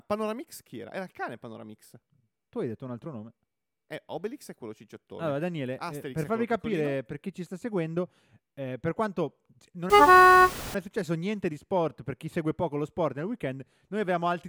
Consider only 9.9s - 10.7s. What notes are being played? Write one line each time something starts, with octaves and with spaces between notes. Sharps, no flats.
G#4
D4
F#4